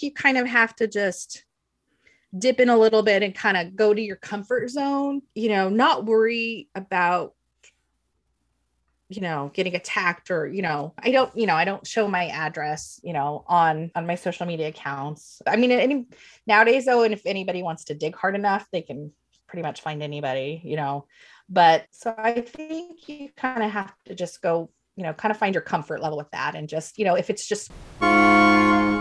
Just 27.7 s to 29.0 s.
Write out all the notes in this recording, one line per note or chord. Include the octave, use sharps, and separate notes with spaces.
G#2 F4 C#6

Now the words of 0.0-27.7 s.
you kind of have to just dip in a little bit and kind of go to your comfort zone, you know, not worry about you know getting attacked or you know i don't you know i don't show my address you know on on my social media accounts i mean any nowadays though and if anybody wants to dig hard enough they can pretty much find anybody you know but so i think you kind of have to just go you know kind of find your comfort level with that and just you know if it's just